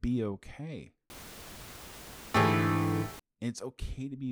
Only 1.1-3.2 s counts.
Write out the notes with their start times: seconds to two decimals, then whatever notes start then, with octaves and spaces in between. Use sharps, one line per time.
2.34 G#2 D3 E3 A3 G4 G#4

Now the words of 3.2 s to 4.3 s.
It's okay to be